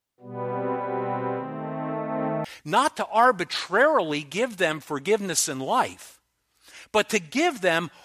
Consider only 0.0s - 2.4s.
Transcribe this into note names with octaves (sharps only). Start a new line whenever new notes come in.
B2 G3 B3
C4
C4
D#3 A3
C4